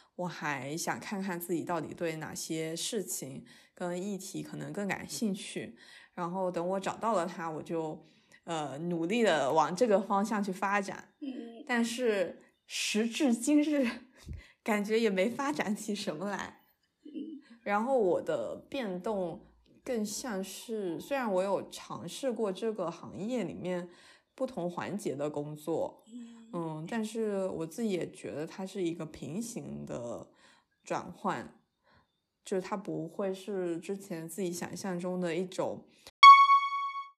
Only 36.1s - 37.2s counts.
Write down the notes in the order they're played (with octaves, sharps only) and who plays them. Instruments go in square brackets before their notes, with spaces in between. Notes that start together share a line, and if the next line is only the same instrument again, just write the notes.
[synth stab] C#6